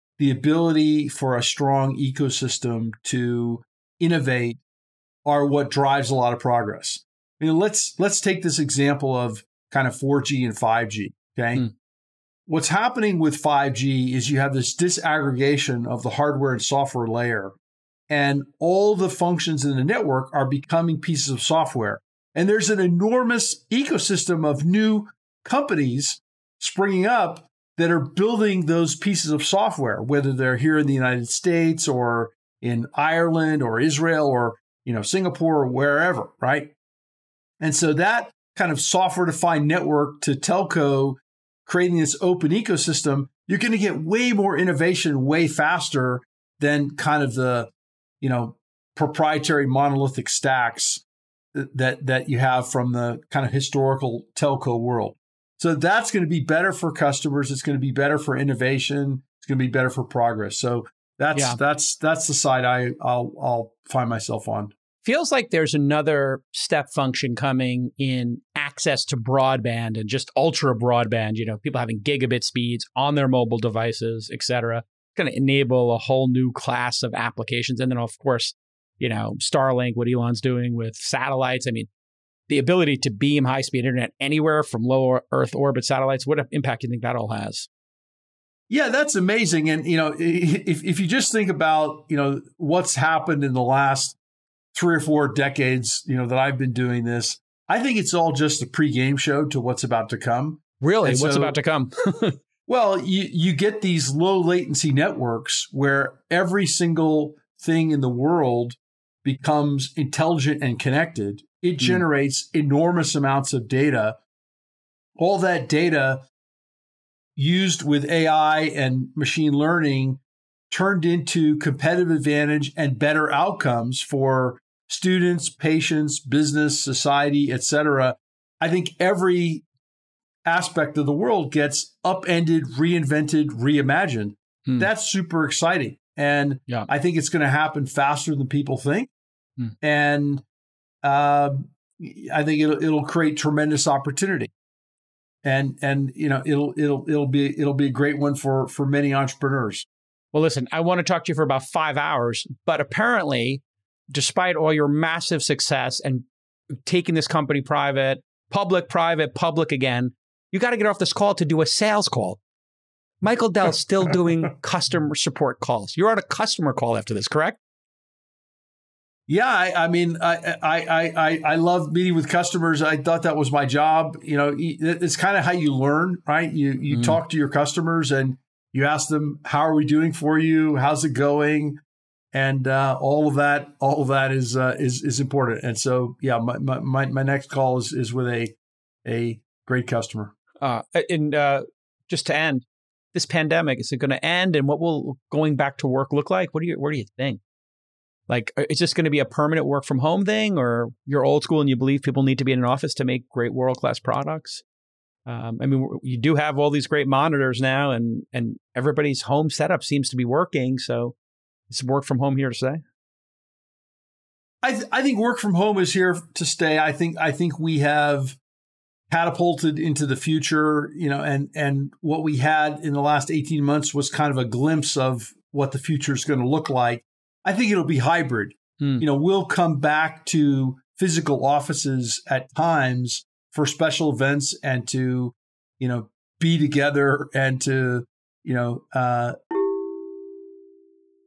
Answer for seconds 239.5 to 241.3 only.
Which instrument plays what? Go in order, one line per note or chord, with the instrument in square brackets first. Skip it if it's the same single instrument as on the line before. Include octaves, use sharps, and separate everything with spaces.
[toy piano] E4 G4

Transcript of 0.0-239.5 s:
the ability for a strong ecosystem to innovate are what drives a lot of progress. I mean, let's let's take this example of kind of 4G and 5G. Okay. Mm. What's happening with 5G is you have this disaggregation of the hardware and software layer, and all the functions in the network are becoming pieces of software. And there's an enormous ecosystem of new companies springing up that are building those pieces of software, whether they're here in the United States or in Ireland or Israel or you know, Singapore or wherever, right? And so that kind of software defined network to telco creating this open ecosystem, you're going to get way more innovation way faster than kind of the, you know, proprietary monolithic stacks that, that you have from the kind of historical telco world. So that's going to be better for customers. It's going to be better for innovation. It's going to be better for progress. So that's yeah. that's that's the side I I'll I'll find myself on. Feels like there's another step function coming in access to broadband and just ultra broadband, you know, people having gigabit speeds on their mobile devices, et cetera. Going to enable a whole new class of applications. And then, of course, you know, Starlink, what Elon's doing with satellites. I mean, the ability to beam high speed internet anywhere from low Earth orbit satellites, what impact do you think that all has? Yeah, that's amazing. And, you know, if, if you just think about, you know, what's happened in the last three or four decades, you know, that I've been doing this, I think it's all just a pre-game show to what's about to come. Really? And what's so, about to come? well, you, you get these low latency networks where every single thing in the world becomes intelligent and connected. It mm. generates enormous amounts of data. All that data used with AI and machine learning turned into competitive advantage and better outcomes for students, patients, business, society, etc. I think every aspect of the world gets upended, reinvented, reimagined. Hmm. That's super exciting. And yeah. I think it's going to happen faster than people think. Hmm. And uh, I think it'll, it'll create tremendous opportunity and and you know it'll it'll it'll be it'll be a great one for for many entrepreneurs. Well, listen, I want to talk to you for about five hours, but apparently, despite all your massive success and taking this company private, public, private, public again, you got to get off this call to do a sales call. Michael Dell's still doing customer support calls. You're on a customer call after this, correct? Yeah, I, I mean, I, I, I, I love meeting with customers. I thought that was my job. You know, it's kind of how you learn, right? You you mm. talk to your customers and you ask them, "How are we doing for you? How's it going?" And uh, all of that, all of that is uh, is is important. And so, yeah, my, my my next call is is with a a great customer. Uh, and uh, just to end, this pandemic is it going to end? And what will going back to work look like? What do you what do you think? Like, uh, is this going to be a permanent work from home thing, or you're old school and you believe people need to be in an office to make great world class products? Um, I mean, you do have all these great monitors now, and and everybody's home setup seems to be working. So, is work from home here to stay? I th- I think work from home is here to stay. I think I think we have catapulted into the future, you know, and and what we had in the last 18 months was kind of a glimpse of what the future is going to look like. I think it'll be hybrid. Hmm. You know, we'll come back to physical offices at times for special events and to, you know, be together and to, you know, uh,